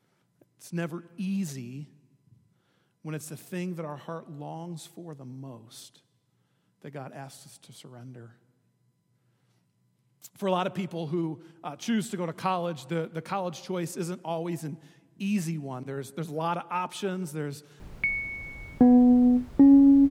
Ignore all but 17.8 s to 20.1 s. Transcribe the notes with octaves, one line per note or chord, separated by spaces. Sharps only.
C#7
B3
C#4